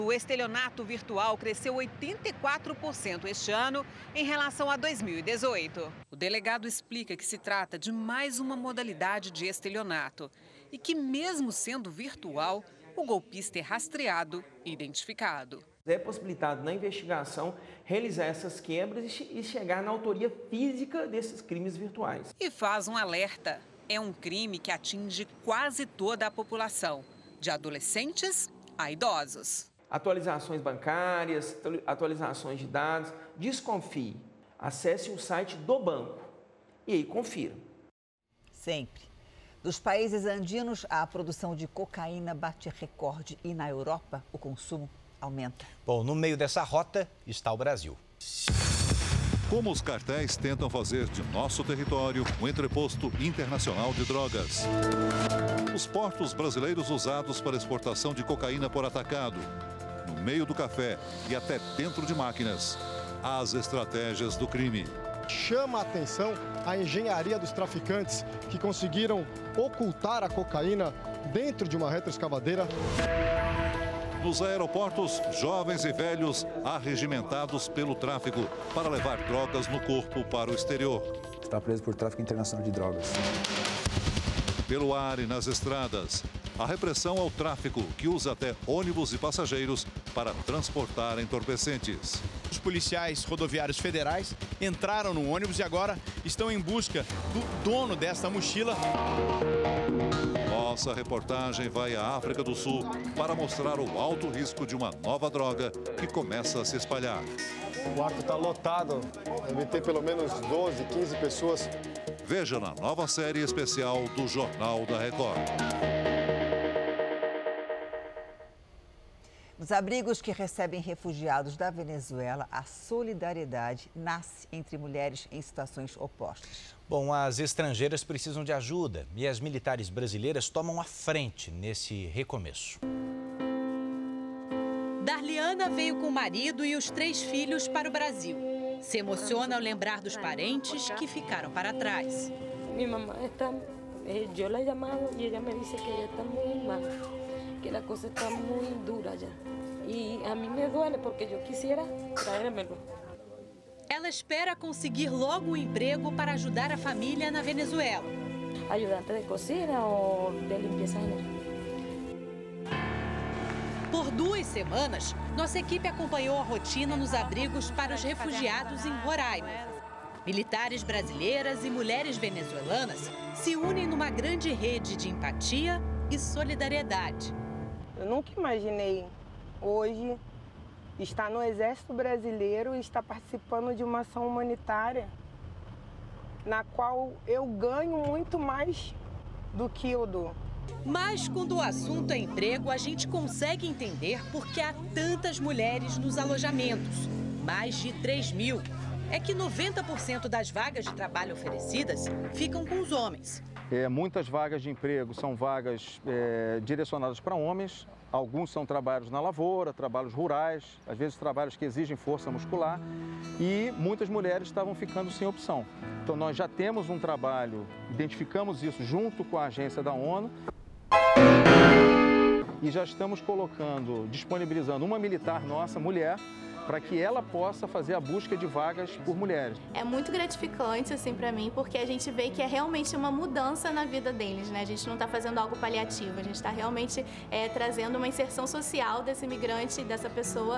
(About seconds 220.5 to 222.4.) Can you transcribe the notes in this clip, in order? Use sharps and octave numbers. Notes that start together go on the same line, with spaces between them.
C5 E5 G#5 C6
C#2 B2 E3 C4 C#5 D5
C2 C#3 E3 F3 G3
B3 D4 G#4 C7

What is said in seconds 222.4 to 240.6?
e já estamos colocando, disponibilizando uma militar nossa, mulher, para que ela possa fazer a busca de vagas por mulheres. É muito gratificante assim para mim, porque a gente vê que é realmente uma mudança na vida deles, né? A gente não está fazendo algo paliativo, a gente está realmente é, trazendo uma inserção social desse imigrante, dessa pessoa